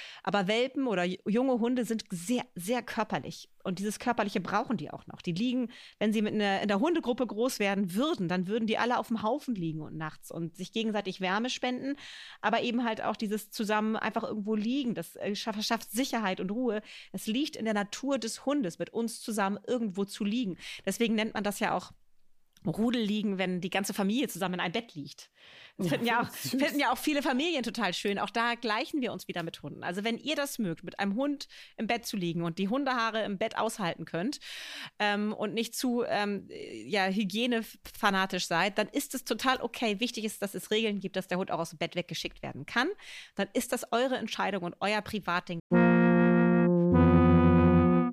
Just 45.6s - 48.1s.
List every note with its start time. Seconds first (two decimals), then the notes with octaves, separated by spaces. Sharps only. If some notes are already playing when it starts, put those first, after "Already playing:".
45.71 F3 A#3
46.92 F2 E3 B3